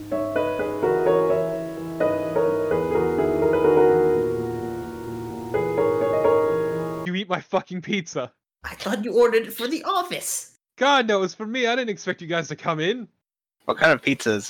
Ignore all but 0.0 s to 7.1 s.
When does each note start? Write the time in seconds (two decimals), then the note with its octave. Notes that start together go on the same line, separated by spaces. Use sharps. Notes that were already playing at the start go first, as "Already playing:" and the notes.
Already playing: G#2
0.11 G#2 C#5 E5
0.35 G#2 B4 D#5
0.59 G#2 G#4 B4
0.82 E3 F#4 A#4
1.06 E3 A#4 C#5
1.29 E3 C#5 E5
1.53 E3
1.77 E3
2.00 G#2 B4 D#5
2.24 E3
2.36 A#4 C#5
2.47 G#2
2.71 E2 G#4 B4
2.91 G#4
2.95 E2 F#4 A#4
3.18 D#3 E4 G#4
3.42 E2 A#4
3.53 B4
3.64 D#3 F#4 A#4
3.77 F#4 A#4
3.89 E2
4.13 A#2
4.36 A#2
4.60 A#2
4.83 A#2
5.07 A#2
5.30 A#2
5.54 E3 G#4 B4
5.77 G#2 A#4 C#5
6.01 G#2 C#5
6.13 D#5
6.24 G#2 A#4 C#5
6.48 E3
6.71 E3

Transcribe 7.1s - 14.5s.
you eat my fucking pizza? I thought you ordered it for the office. God, no, it was for me. I didn't expect you guys to come in. What kind of pizza is